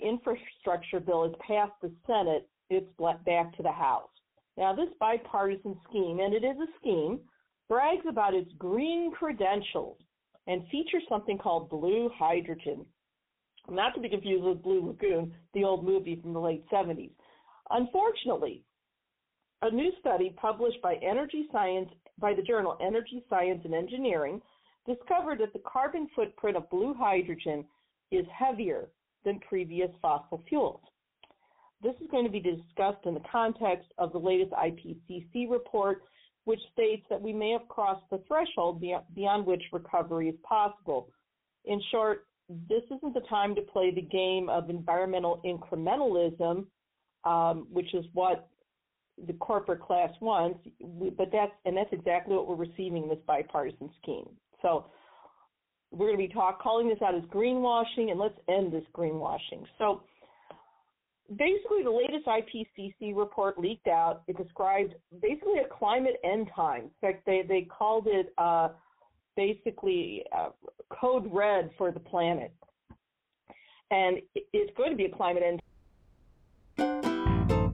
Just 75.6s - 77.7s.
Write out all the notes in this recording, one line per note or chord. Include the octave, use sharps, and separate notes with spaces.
D4 C5 F#5
G3 B3 E4
A1 F#2
D#4 A4 C5